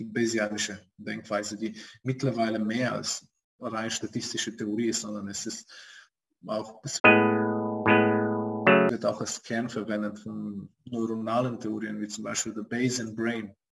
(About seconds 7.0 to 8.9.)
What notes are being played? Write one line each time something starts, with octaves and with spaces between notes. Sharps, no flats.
A2 G#3 B3 D#5
A2 G#3 B3
C#3 F#3 A3